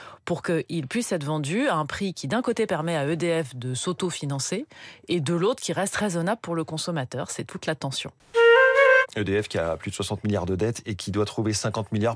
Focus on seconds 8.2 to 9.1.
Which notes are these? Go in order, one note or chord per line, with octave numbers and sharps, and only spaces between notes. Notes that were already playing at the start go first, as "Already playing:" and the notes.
A#4
C5
C#5
C5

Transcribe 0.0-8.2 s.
pour qu'il puisse être vendu à un prix qui, d'un côté, permet permet à EDF de s'autofinancer et de l'autre qui reste raisonnable pour le consommateur. C'est toute la tension.